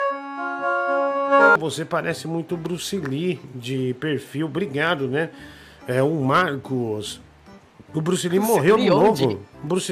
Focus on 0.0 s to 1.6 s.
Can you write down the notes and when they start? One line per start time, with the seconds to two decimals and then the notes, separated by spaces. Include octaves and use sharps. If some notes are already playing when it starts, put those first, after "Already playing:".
Already playing: C#5
0.11 C#4
0.37 F4
0.63 F4
0.88 C#4
1.14 C#4
1.31 C#5
1.39 G#3 A#4